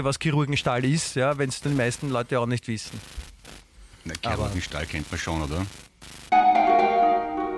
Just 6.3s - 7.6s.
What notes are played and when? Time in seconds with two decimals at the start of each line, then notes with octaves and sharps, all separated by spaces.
6.32 D#4 F#5 G#5
6.55 F5 G5
6.67 F#4 A#4
6.79 F5 G5
7.02 D#4
7.37 F#4 A#4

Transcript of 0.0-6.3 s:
was Chirurgenstall ist, ja, wenn es den meisten Leute auch nicht wissen. Na, Chirurgenstall kennt man schon, oder?